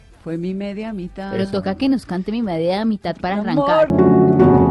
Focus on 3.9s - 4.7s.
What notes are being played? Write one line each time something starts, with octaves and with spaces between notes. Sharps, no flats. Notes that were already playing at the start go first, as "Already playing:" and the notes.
Already playing: F#2 D3 F3 A3 C#4
F#4
F1 F2 C#3 F#4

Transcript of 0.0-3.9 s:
Fue mi media mitad. Pero toca que nos cante mi media mitad para Amor arrancar.